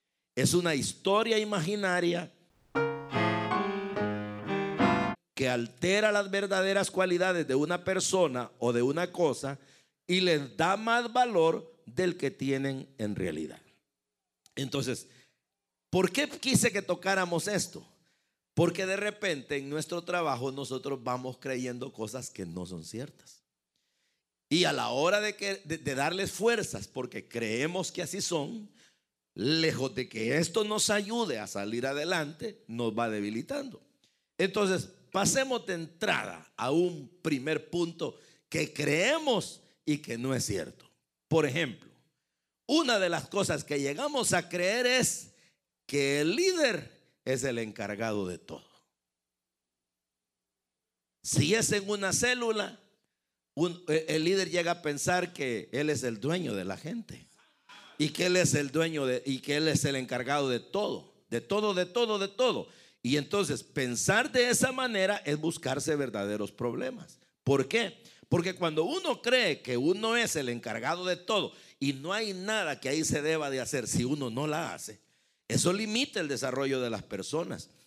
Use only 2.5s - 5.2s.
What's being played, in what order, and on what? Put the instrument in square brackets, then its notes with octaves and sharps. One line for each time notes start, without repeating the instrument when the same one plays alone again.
[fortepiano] C#3 A#4 F6
[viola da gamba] A2 F3 G#4
[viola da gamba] G3 G#3 [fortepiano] F#5 C6 C#6
[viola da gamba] G#2 [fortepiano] G#3
[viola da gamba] D#3 G3
[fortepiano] C#2 G2 B2 [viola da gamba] A3 F4